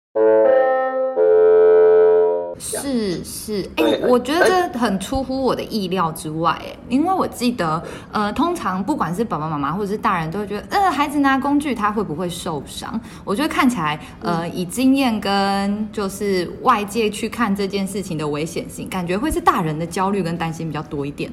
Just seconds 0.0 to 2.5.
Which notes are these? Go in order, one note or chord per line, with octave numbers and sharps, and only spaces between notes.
A2
C4
F2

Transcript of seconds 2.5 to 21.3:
是是，哎、欸，我觉得这很出乎我的意料之外，哎，因为我记得，呃，通常不管是爸爸妈妈或者是大人，都会觉得，呃，孩子拿工具他会不会受伤？我觉得看起来，呃，以经验跟就是外界去看这件事情的危险性，感觉会是大人的焦虑跟担心比较多一点。